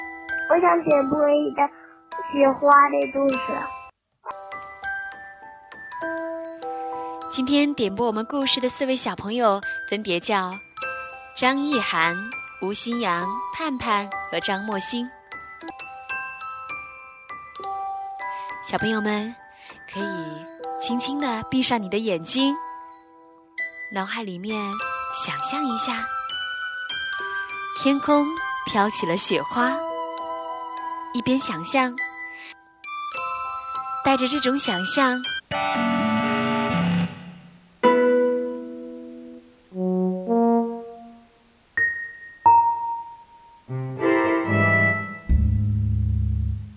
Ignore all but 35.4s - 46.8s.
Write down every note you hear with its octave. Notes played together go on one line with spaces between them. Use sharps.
D4 D5 E5 F#5 G5
A#3 C#4
A2
A#3 G#4
F3 B3
B3 E4 B4
F#3
A#3
A#6
A#5
C3
E4 G4 A4 A#4 C5
G#2 E3 G3 D4 E5
D2 G#2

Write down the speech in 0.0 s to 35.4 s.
我想点播一个雪花的故事。今天点播我们故事的四位小朋友分别叫张一涵。吴新阳、盼盼和张默欣，小朋友们可以轻轻的闭上你的眼睛，脑海里面想象一下，天空飘起了雪花，一边想象，带着这种想象，